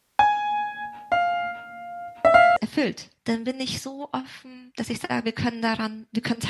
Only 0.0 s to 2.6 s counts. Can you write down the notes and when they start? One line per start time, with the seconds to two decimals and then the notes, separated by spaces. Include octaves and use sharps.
0.19 G#5
1.12 F5
2.25 E5
2.34 F5